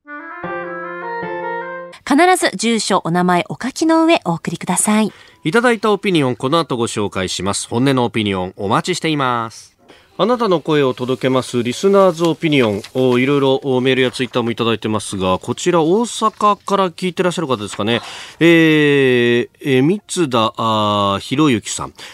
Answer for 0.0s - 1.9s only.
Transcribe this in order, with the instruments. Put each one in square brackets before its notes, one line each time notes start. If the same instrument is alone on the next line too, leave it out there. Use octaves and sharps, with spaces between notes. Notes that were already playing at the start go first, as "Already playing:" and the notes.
[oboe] D4
E4
F4
[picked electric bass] F3 [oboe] G4
[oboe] E4
F4
A#4
[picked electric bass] F3 [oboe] A4
[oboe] A#4
C5